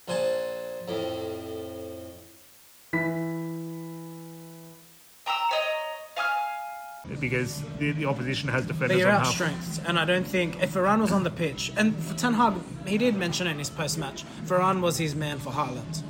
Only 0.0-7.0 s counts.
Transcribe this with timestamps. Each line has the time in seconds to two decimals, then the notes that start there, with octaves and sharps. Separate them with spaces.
0.08 A#1 C5 F#5 G#5 A5
0.88 F2 A2
2.93 E3 E4 B6
5.26 G5 A#5 D6 E6
5.51 C#5 D#5 A#5
6.17 F5 G#5 D#6 F6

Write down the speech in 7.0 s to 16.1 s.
because the, the opposition has defenders But you're on out strength, and I don't think if Varane was on the pitch, and for Ten Hag, he did mention it in his post match. Varane was his man for Haaland.